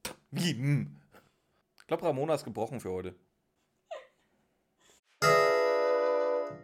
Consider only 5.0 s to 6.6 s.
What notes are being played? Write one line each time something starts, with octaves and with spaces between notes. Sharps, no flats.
D4 F4 G#4 B4 D5 E5 F6 A#6